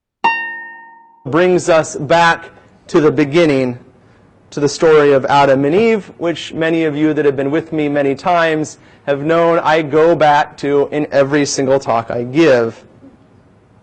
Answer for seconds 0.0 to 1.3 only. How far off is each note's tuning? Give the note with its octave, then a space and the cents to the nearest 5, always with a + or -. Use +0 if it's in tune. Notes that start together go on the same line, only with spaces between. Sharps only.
A#5 -25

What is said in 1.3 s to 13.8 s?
brings us back to the beginning, to the story of Adam and Eve, which many of you that have been with me many times have known I go back to in every single talk I give.